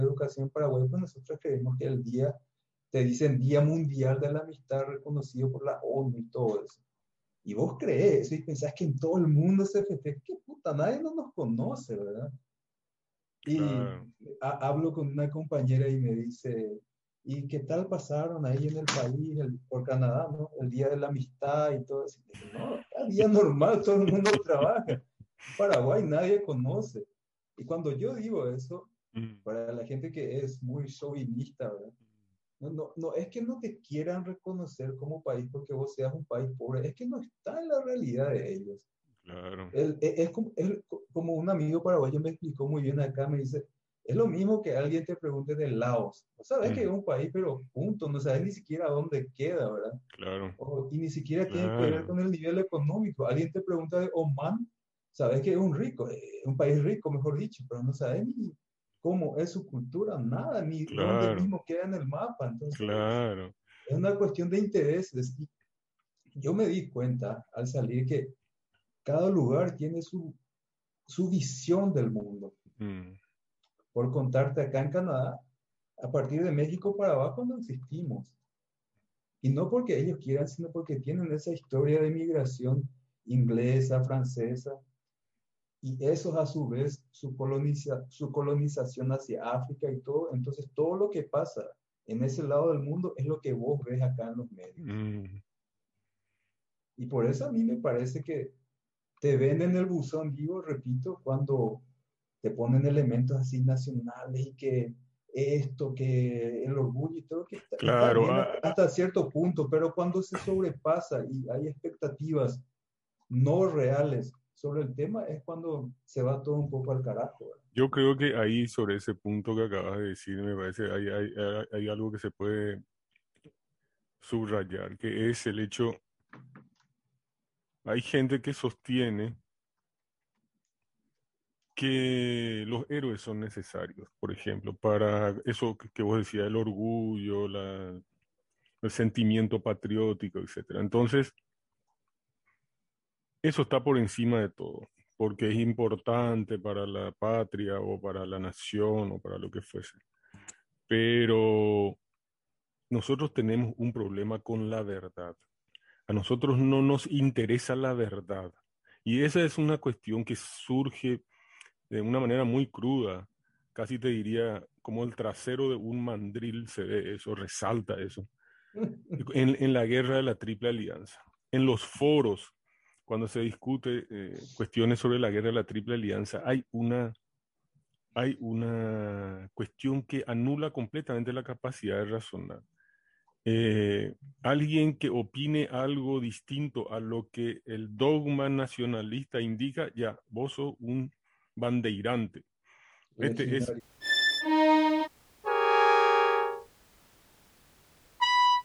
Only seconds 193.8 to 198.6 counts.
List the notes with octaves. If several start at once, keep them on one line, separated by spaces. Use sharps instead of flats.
A6
D#4
G4 G#4 A#4 C#5 G#5
B5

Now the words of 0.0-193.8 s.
de Educación Paraguay, pues nosotros creemos que el día, te dicen Día Mundial de la Amistad reconocido por la ONU y todo eso. Y vos crees eso y pensás que en todo el mundo se festeja. ¿Qué puta? Nadie no nos conoce, ¿verdad? Y Claro. ha- hablo con una compañera y me dice, ¿y qué tal pasaron ahí en el país, el- por Canadá, ¿no? El Día de la Amistad y todo eso. Y dije, no, día normal, todo el mundo trabaja. Paraguay nadie conoce. Y cuando yo digo eso, mm, para la gente que es muy chauvinista, ¿verdad? No, no, no es que no te quieran reconocer como país porque vos seas un país pobre, es que no está en la realidad de ellos. claro. El- es, es como, es como un amigo paraguayo me explicó muy bien acá, me dice, es lo mismo que alguien te pregunte de Laos. No sabes Mm. que es un país, pero punto, no sabes ni siquiera dónde queda, ¿verdad? Claro. O- y ni siquiera tiene que ver con el nivel económico. Alguien te pregunta de Oman, sabes que es un rico, eh, un país rico, mejor dicho, pero no sabes ni cómo es su cultura, nada, ni Claro. dónde mismo queda en el mapa. Entonces, Claro. es una cuestión de intereses. Y yo me di cuenta al salir que cada lugar tiene su, su visión del mundo. Mm, Por contarte, acá en Canadá, a partir de México para abajo no existimos. Y no porque ellos quieran, sino porque tienen esa historia de migración inglesa, francesa, y eso a su vez, su, coloniza- su colonización hacia África y todo. Entonces, todo lo que pasa en ese lado del mundo es lo que vos ves acá en los medios. mm, Y por eso a mí me parece que te ven en el buzón, digo, repito, cuando te ponen elementos así nacionales y que esto, que el orgullo y todo, que está, Claro, ah. hasta cierto punto, pero cuando se sobrepasa y hay expectativas no reales sobre el tema, es cuando se va todo un poco al carajo. Yo creo que ahí, sobre ese punto que acabas de decir, me parece hay, hay, hay- algo que se puede subrayar, que es el hecho, hay gente que sostiene que los héroes son necesarios, por ejemplo, para eso que, vos decías, el orgullo, la, el sentimiento patriótico, etcétera. Entonces, eso está por encima de todo, porque es importante para la patria o para la nación o para lo que fuese. Pero nosotros tenemos un problema con la verdad. A nosotros no nos interesa la verdad. Y esa es una cuestión que surge de una manera muy cruda, casi te diría como el trasero de un mandril se ve eso, resalta eso, en, en la guerra de la Triple Alianza. En los foros, cuando se discute eh, cuestiones sobre la guerra de la Triple Alianza, hay una, hay una cuestión que anula completamente la capacidad de razonar. Eh, alguien que opine algo distinto a lo que el dogma nacionalista indica, ya, vos sos un bandeirante. Este es,